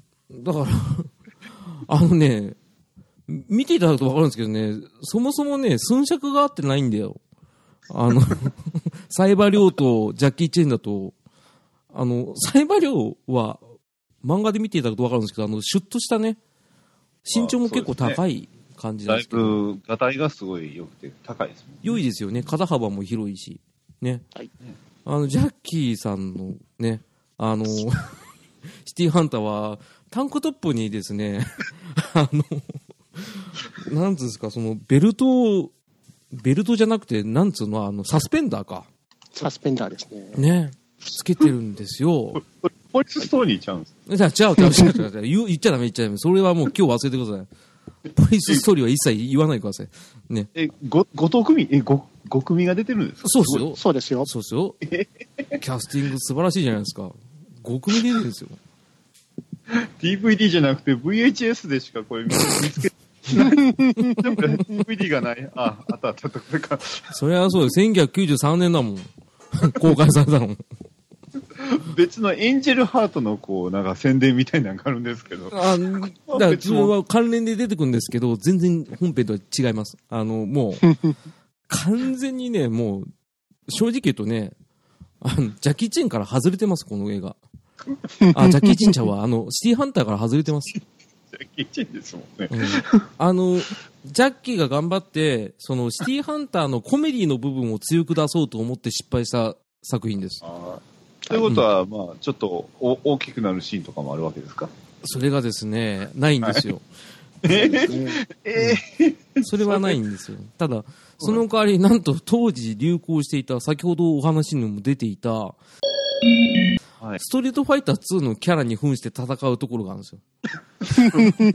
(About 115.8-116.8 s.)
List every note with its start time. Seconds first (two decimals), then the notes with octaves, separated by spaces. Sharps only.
115.83 C#5
116.22 A#3
116.55 F#3